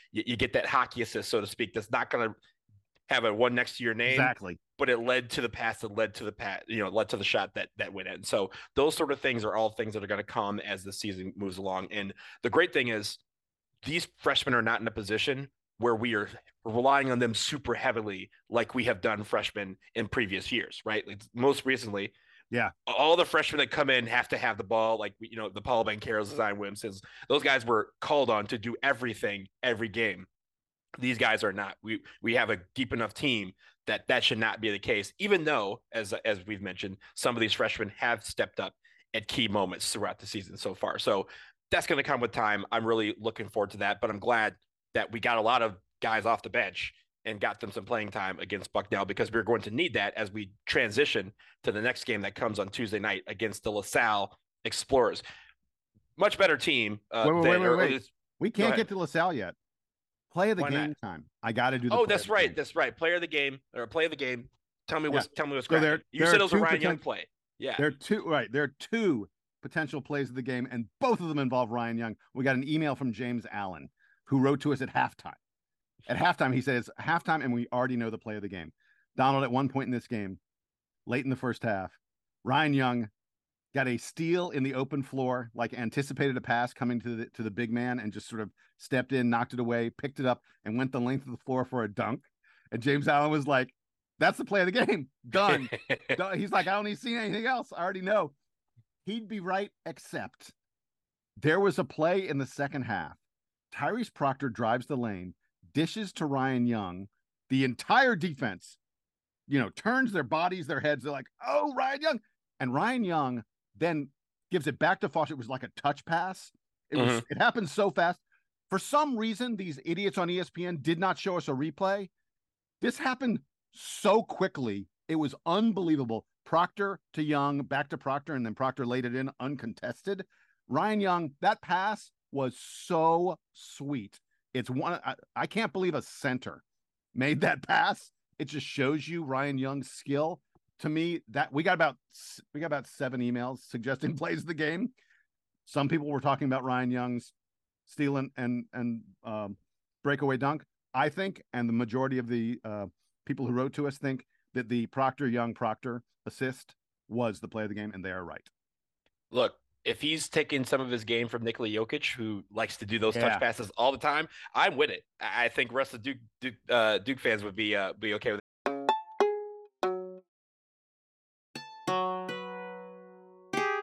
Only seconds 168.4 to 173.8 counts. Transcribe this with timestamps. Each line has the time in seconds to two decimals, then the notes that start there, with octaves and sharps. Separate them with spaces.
168.66 C#3
168.89 A5
169.20 G#4
169.83 F#3
171.55 A5
171.87 F#3
172.29 B4
173.53 G4 G#4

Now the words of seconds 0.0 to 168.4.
You, you get that hockey assist, so to speak, that's not going to have a one next to your name, Exactly. but it led to the pass that led to the pat, you know, led to the shot that that went in. So those sort of things are all things that are going to come as the season moves along. And the great thing is these freshmen are not in a position where we are relying on them super heavily like we have done freshmen in previous years, right? Like most recently, Yeah. all the freshmen that come in have to have the ball, like you know, the Paul Bancheros, Zion Williamsons. Those guys were called on to do everything every game. These guys are not. We we have a deep enough team that that should not be the case. Even though, as as we've mentioned, some of these freshmen have stepped up at key moments throughout the season so far. So that's going to come with time. I'm really looking forward to that. But I'm glad that we got a lot of guys off the bench and got them some playing time against Bucknell because we're going to need that as we transition to the next game that comes on Tuesday night against the LaSalle Explorers. Much better team. Uh, Wait, wait, wait, wait. We can't get to LaSalle yet. Play of the Why game not? time. I got to do. The Oh, that's right. game. That's right. Player of the game or play of the game. Tell me what's tell me what's So there- You there said it was a Ryan Young play. Yeah. There are two right. There are two potential plays of the game, and both of them involve Ryan Young. We got an email from James Allen, who wrote to us at halftime. At halftime, he says halftime, and we already know the play of the game. Donald, at one point in this game, late in the first half, Ryan Young got a steal in the open floor, like anticipated a pass coming to the to the big man, and just sort of stepped in, knocked it away, picked it up, and went the length of the floor for a dunk. And James Allen was like, "That's the play of the game. Done." Done. He's like, I don't need to see anything else. I already know. He'd be right, except there was a play in the second half. Tyrese Proctor drives the lane, dishes to Ryan Young. The entire defense, you know, turns their bodies, their heads. They're like, oh, Ryan Young. And Ryan Young then gives it back to Foster. It was like a touch pass. It was mm-hmm. it happened so fast. For some reason, these idiots on ESPN did not show us a replay. This happened so quickly. It was unbelievable. Proctor to Young, back to Proctor, and then Proctor laid it in uncontested. Ryan Young, that pass was so sweet. It's one, I, I can't believe a center made that pass. It just shows you Ryan Young's skill. To me, that we got about we got about seven emails suggesting plays of the game. Some people were talking about Ryan Young's steal and and, and um, breakaway dunk. I think, and the majority of the uh, people who wrote to us think that the Proctor Young Proctor assist was the play of the game, and they are right. Look, if he's taking some of his game from Nikola Jokic, who likes to do those Yeah. touch passes all the time, I'm with it. I think rest of Duke Duke, uh, Duke fans would be uh, be okay with